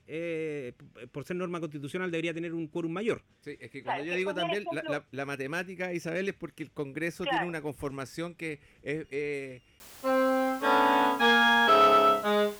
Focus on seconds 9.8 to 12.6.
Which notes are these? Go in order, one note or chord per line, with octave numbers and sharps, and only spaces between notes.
C4
D3 A3 B3 C#4
A#3 G#5
G#2 C#3 G#3 A4 E5
G#3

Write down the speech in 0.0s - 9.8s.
eh, por ser norma constitucional debería tener un quórum mayor. Sí, es que cuando yo digo también la, matemática, Isabel, es porque el Congreso tiene una conformación que es, eh,